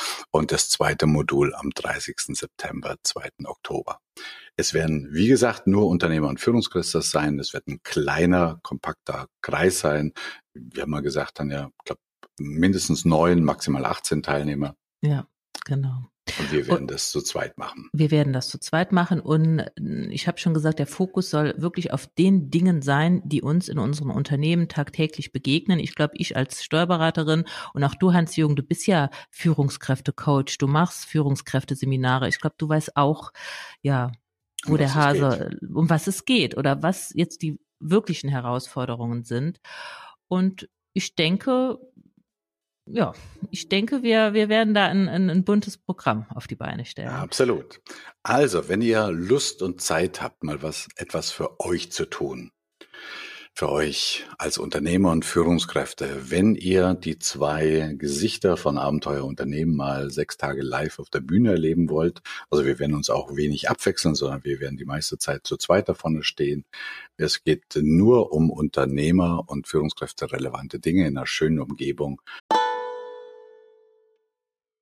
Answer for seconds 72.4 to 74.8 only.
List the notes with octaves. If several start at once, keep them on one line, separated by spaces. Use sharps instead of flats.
A4 B4